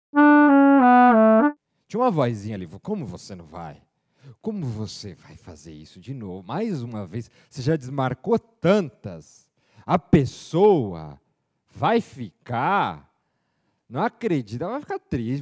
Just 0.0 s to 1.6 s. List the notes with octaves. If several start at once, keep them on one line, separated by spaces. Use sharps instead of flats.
D4
C#4
B3
A3
D4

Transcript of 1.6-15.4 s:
Tinha uma vozinha ali, como você não vai? Como você vai fazer isso de novo? Mais uma vez, você já desmarcou tantas. A pessoa vai ficar, não acredita, vai ficar triste.